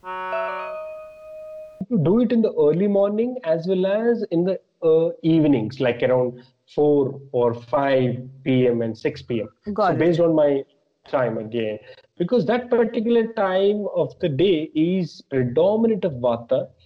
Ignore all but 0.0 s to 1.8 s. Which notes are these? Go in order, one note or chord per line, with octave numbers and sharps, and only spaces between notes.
F#3
E5
D5
D#5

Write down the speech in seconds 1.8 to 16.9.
do it in the early morning as well as in the uh, evenings like around 4 or 5 p.m. and 6 p.m. Got so it. based on my time again, because that particular time of the day is predominant of vata,